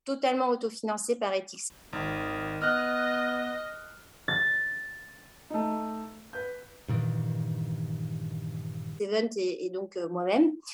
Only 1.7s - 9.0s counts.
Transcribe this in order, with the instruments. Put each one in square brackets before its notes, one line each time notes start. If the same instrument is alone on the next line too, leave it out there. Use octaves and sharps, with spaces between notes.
[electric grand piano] G#1 [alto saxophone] D#3
[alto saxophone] B3 [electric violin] D#5 [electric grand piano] F6 F#6
[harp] A6
[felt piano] A3 D#4
B4 G6
[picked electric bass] G2 A#2 D#3 E3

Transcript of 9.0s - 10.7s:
Event et, donc euh, moi-même.